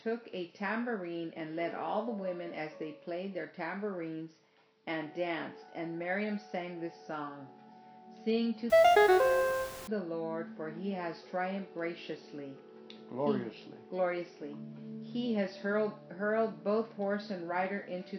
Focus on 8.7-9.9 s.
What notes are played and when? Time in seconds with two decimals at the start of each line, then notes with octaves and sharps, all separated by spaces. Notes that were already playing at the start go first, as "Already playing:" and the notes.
8.72 E5
8.84 F5
8.96 G#4
9.08 F#4
9.20 C5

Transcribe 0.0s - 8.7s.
took a tambourine and led all the women as they played their tambourines and danced. And Miriam sang this song Sing to